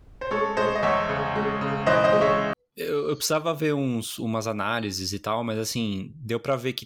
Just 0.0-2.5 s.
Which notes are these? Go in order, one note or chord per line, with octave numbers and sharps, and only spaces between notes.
C5
G#3 A4 C#5
G#3 C5 D#5
D#5
E2 C#5 E5
C#3
G#3
C#3
E3 C5 D#5
C5 D#5
G#3
C#5 E5